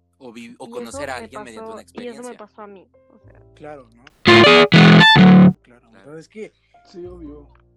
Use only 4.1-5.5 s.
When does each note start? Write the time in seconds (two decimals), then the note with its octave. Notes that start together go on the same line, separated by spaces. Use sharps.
4.28 A2 F4
4.44 G#4 D5
4.74 E3 G#3
5.00 A5
5.16 D2 F#3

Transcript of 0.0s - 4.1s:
O, vi- o conocer a me alguien mediante una Y eso experiencia. me pasó a mí. O sea, Claro, ¿no?